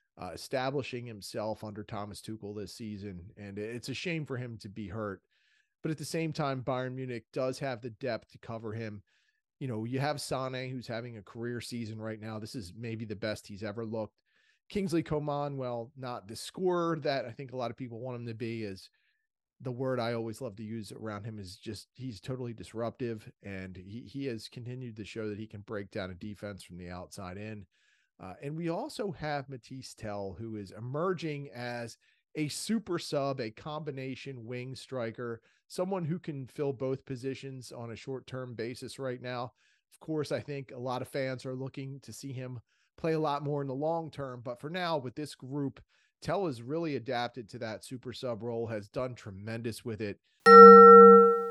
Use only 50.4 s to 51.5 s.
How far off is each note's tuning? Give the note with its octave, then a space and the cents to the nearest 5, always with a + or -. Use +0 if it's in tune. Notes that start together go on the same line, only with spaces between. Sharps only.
G3 +0 A#4 +0 E6 +35